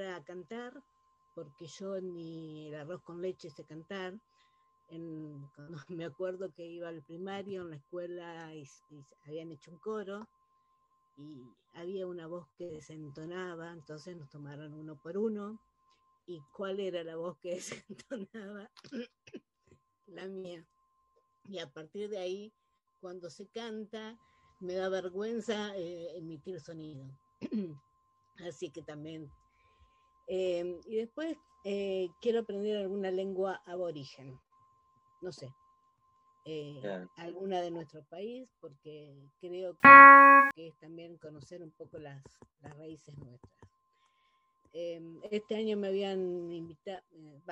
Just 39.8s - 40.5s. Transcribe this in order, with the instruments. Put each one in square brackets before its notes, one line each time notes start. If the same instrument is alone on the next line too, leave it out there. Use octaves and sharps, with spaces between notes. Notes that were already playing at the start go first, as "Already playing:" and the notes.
[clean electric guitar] C#4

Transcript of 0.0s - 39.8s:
a cantar, porque yo ni el arroz con leche sé cantar. Me acuerdo que iba al primario en la escuela y, habían hecho un coro y había una voz que desentonaba, entonces nos tomaron uno por uno. ¿Y cuál era la voz que desentonaba? la mía. Y a partir de ahí, cuando se canta, me da vergüenza eh, emitir sonido. Así que también Em, y después eh, quiero aprender alguna lengua aborigen, no sé, eh, alguna de nuestro país, porque creo